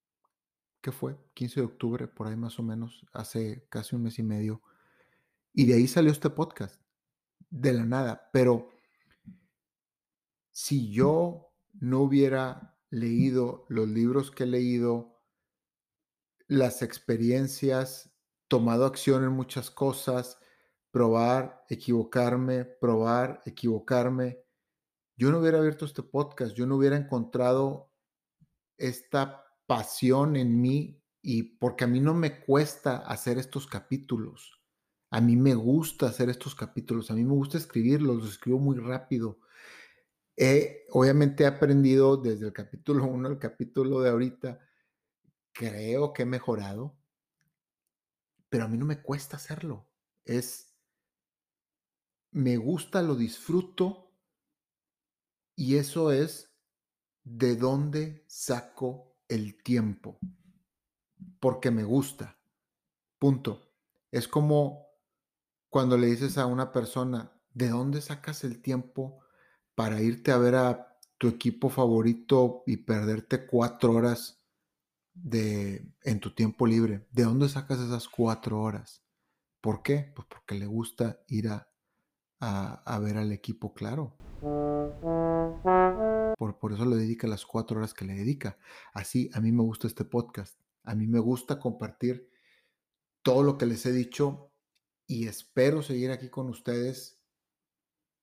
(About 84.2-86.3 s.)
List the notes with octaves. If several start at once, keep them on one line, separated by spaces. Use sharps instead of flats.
D3
E3
F#3
A3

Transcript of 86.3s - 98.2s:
Por, por eso le dedica las cuatro horas que le dedica. Así, a mí me gusta este podcast. A mí me gusta compartir todo lo que les he dicho y espero seguir aquí con ustedes